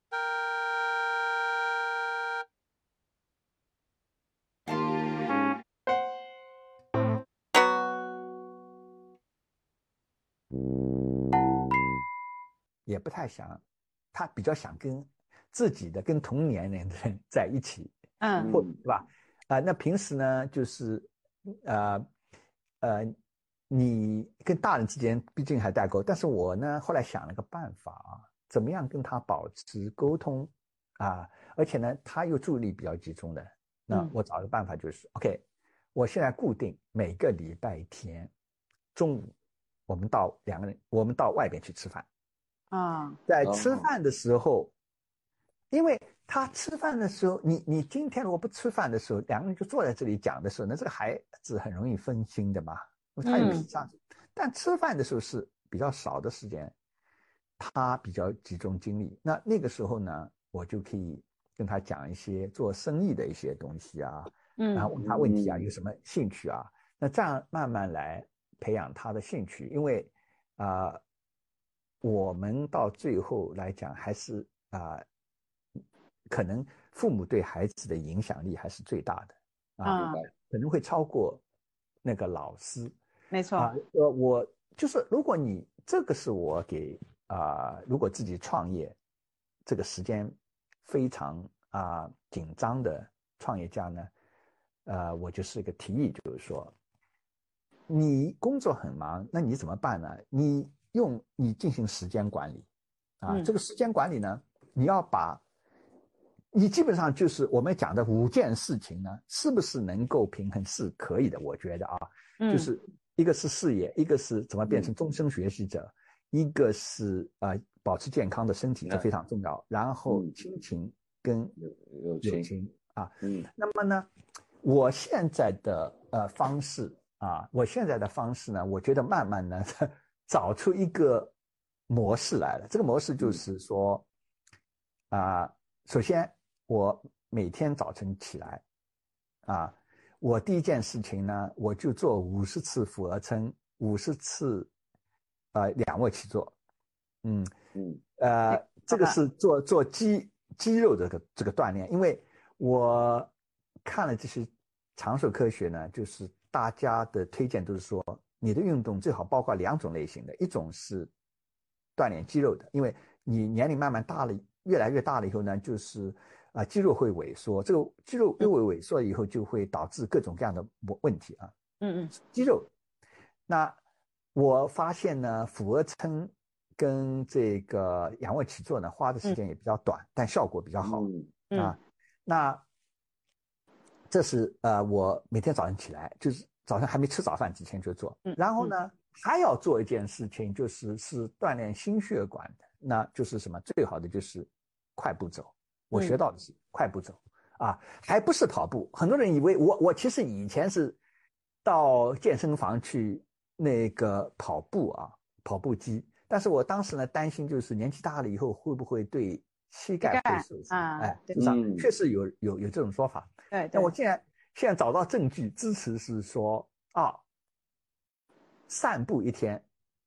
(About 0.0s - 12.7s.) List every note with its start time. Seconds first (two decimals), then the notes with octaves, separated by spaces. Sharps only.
0.12 A#4 G5
4.68 D#2 A#3 F4 G4 F5 A5 C6
5.29 G#2 C#4
5.87 C5 F#5
6.94 A2 C4
7.54 F#3 B3 F#4
10.52 C2
11.33 E4 F#5 A5
11.71 B5 C7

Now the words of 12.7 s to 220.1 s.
也不太想，他比较想跟自己的跟同年龄的人在一起，嗯或对吧？啊、那平时呢，就是呃呃，你跟大人之间毕竟还代沟，但是我呢后来想了个办法啊，怎么样跟他保持沟通啊？而且呢，他又注意力比较集中的，那嗯我找个办法就是、OK，我现在固定每个礼拜天中午，我们到两个人，我们到外边去吃饭。啊，在哦吃饭的时候，因为他吃饭的时候，你你今天如果不吃饭的时候，两个人就坐在这里讲的时候，那这个孩子很容易分心的嘛，因为他有嗯事上去。但吃饭的时候是比较少的时间，他比较集中精力。那那个时候呢，我就可以跟他讲一些做生意的一些东西啊，嗯然后问他问题啊，嗯有什么兴趣啊？那这样慢慢来培养他的兴趣，因为啊、我们到最后来讲还是啊、可能父母对孩子的影响力还是最大的啊，啊，可能会超过那个老师没错，啊。呃，我就是如果你这个是我给啊、如果自己创业，这个时间非常啊、紧张的创业家呢，呃，我就是一个提议，就是说，你工作很忙，那你怎么办呢？你用你进行时间管理啊，嗯这个时间管理呢，你要把。你基本上就是我们讲的五件事情呢，是不是能够平衡？是可以的，我觉得啊，嗯就是一个是事业，一个是怎么变成终身学习者，一个是呃保持健康的身体，这嗯非常重要。然后嗯。亲情跟友情，啊，嗯。那么呢，我现在的呃方式啊，我现在的方式呢，我觉得慢慢呢找出一个模式来了。这个模式就是说，啊、首先我每天早晨起来，啊，我第一件事情呢，我就做五十次俯卧撑，五十次呃仰卧起坐，嗯，嗯呃，这个是做做肌肌肉这个这个锻炼，因为我看了这些长寿科学呢，就是大家的推荐都是说，你的运动最好包括两种类型的，一种是锻炼肌肉的，因为你年龄慢慢大了，越来越大了以后呢，就是啊、肌肉会萎缩，这个肌肉又萎萎缩以后，就会导致各种各样的问问题啊。嗯嗯肌肉。那我发现呢，俯卧撑跟这个仰卧起坐呢，花的时间也比较短，但效果比较好、嗯嗯啊。那这是呃，我每天早上起来，就是早上还没吃早饭之前就做。嗯然后呢，还要做一件事情，就是是锻炼心血管的，那就是什么？最好的就是快步走。我学嗯到的是快步走。啊，还不是跑步。很多人以为我我其实以前是到健身房去那个跑步啊，跑步机。但是我当时呢担心，就是年纪大了以后会不会对膝盖会受伤？啊哎，对至少嗯确实有有有这种说法。对对，但我现在现在找到证据支持是说啊，散步一天